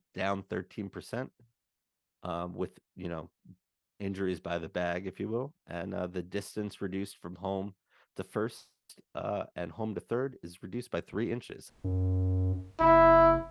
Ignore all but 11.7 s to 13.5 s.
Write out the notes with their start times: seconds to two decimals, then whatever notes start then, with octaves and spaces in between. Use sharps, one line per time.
11.84 F#2
12.80 F#1 E4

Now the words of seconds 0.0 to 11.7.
down 13%, um, with, you know, injuries by the bag, if you will. And uh, the distance reduced from home to first uh, and home to third is reduced by three inches.